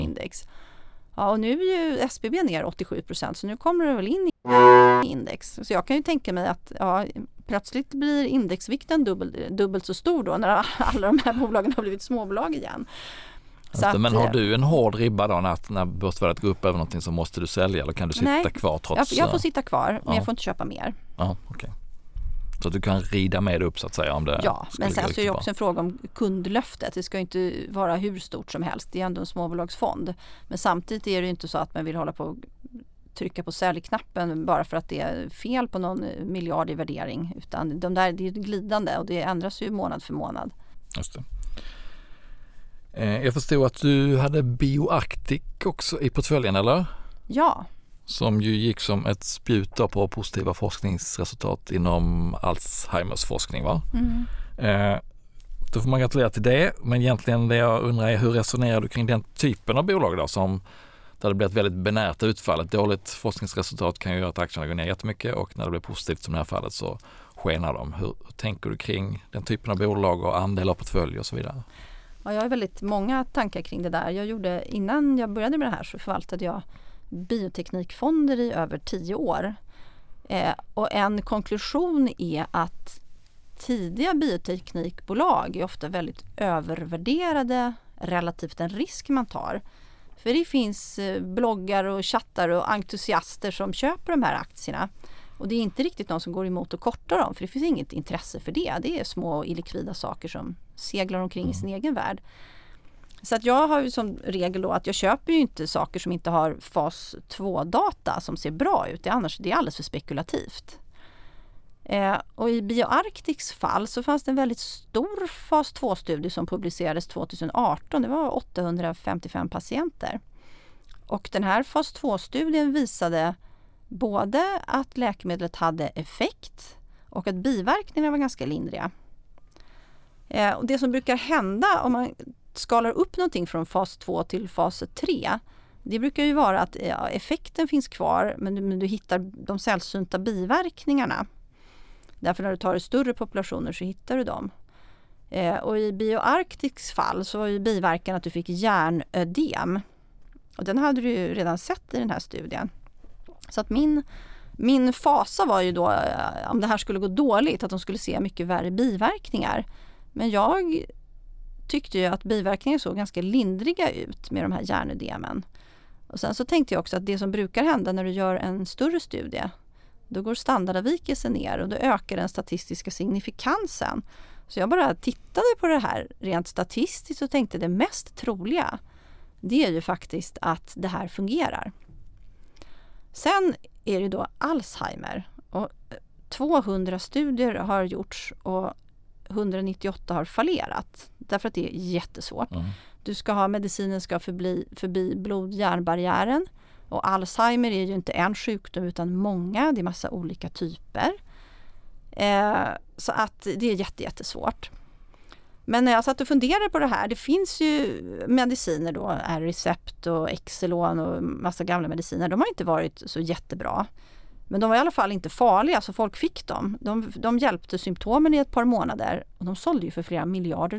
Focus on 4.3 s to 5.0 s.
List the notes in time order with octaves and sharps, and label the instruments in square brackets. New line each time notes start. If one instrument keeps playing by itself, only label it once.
[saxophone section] B2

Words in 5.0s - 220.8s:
index. Så jag kan ju tänka mig att ja, plötsligt blir indexvikten dubbelt, dubbelt så stor då när alla de här bolagen har blivit småbolag igen. Att, men har eh, du en hård ribba då när, när börsvärdet går upp över någonting så måste du sälja eller kan du sitta nej, kvar trots? Jag, jag får sitta kvar men ja. jag får inte köpa mer. Ja, okay. Så att du kan rida med upp så att säga om det Ja, men sen så är det också en fråga om kundlöftet. Det ska inte vara hur stort som helst. Det är ändå en småbolagsfond. Men samtidigt är det inte så att man vill hålla på och trycka på säljknappen bara för att det är fel på någon miljard i värdering. Utan de där, det är glidande och det ändras ju månad för månad. Just det. Eh, jag förstod att du hade BioArctic också i portföljen eller? Ja, som ju gick som ett spjut på positiva forskningsresultat inom Alzheimers forskning. Va? Mm. Eh, då får man gratulera till det. Men egentligen det jag undrar är hur resonerar du kring den typen av bolag då som där det blir ett väldigt binärt utfall. Ett dåligt forskningsresultat kan ju göra att aktierna går ner jättemycket och när det blir positivt som i det här fallet så skenar de. Hur, hur tänker du kring den typen av bolag och andel av portfölj och så vidare? Ja, jag har väldigt många tankar kring det där. Jag gjorde, innan jag började med det här så förvaltade jag bioteknikfonder i över tio år. Eh, och en konklusion är att tidiga bioteknikbolag är ofta väldigt övervärderade relativt den risk man tar. För det finns eh, bloggar och chattar och entusiaster som köper de här aktierna. Och det är inte riktigt någon som går emot och kortar dem för det finns inget intresse för det. Det är små illikvida saker som seglar omkring mm. i sin egen värld. Så att jag har ju som regel då att jag köper ju inte saker som inte har fas 2-data som ser bra ut. Det är, annars, det är alldeles för spekulativt. Eh, och i BioArctics fall så fanns det en väldigt stor fas 2-studie som publicerades 2018. Det var 855 patienter. Och den här fas 2-studien visade både att läkemedlet hade effekt och att biverkningarna var ganska lindriga. Eh, och det som brukar hända om man skalar upp någonting från fas 2 till fas 3 det brukar ju vara att ja, effekten finns kvar men du, men du hittar de sällsynta biverkningarna. Därför när du tar större populationer så hittar du dem. Eh, och i BioArctics fall så var ju biverkan att du fick hjärnödem. Och den hade du ju redan sett i den här studien. Så att min, min fasa var ju då eh, om det här skulle gå dåligt, att de skulle se mycket värre biverkningar. Men jag tyckte ju att biverkningarna såg ganska lindriga ut med de här hjärnödemen. Och sen så tänkte jag också att det som brukar hända när du gör en större studie, då går standardavvikelsen ner och då ökar den statistiska signifikansen. Så jag bara tittade på det här rent statistiskt och tänkte det mest troliga, det är ju faktiskt att det här fungerar. Sen är det då Alzheimer och 200 studier har gjorts och 198 har fallerat. Därför att det är jättesvårt. Mm. Du ska ha medicinen ska förbli, förbi blod-hjärnbarriären. Och Alzheimer är ju inte en sjukdom utan många, det är massa olika typer. Eh, så att det är jätte, jättesvårt. Men när jag satt och funderade på det här, det finns ju mediciner då, R-recept och Exelon och massa gamla mediciner. De har inte varit så jättebra. Men de var i alla fall inte farliga så folk fick dem. De, de hjälpte symptomen i ett par månader och de sålde ju för flera miljarder